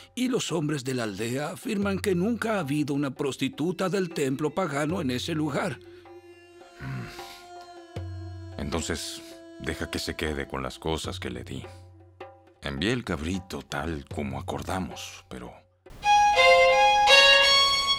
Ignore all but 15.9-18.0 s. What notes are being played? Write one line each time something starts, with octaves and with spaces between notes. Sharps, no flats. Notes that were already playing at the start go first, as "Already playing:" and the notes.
G#5
C5 F5
G#5
C#5 A#5
C#6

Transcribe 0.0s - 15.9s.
y los hombres de la aldea afirman que nunca ha habido una prostituta del templo pagano en ese lugar. Entonces, deja que se quede con las cosas que le di. Envié el cabrito tal como acordamos, pero